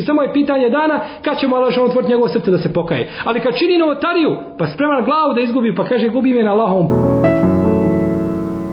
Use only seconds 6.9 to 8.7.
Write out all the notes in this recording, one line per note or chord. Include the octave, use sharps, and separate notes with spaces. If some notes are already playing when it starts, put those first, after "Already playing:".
Already playing: E2 B2 F#3 A3
C#4
E3 E5
F#2
A3
E3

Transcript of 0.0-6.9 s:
Samo je pitanje dana kad će mu Allah otvoriti njegovo srce da se pokaje. Ali kad čini novotariju, pa sprema glavu da izgubi, pa kaže gubi me na Allahovom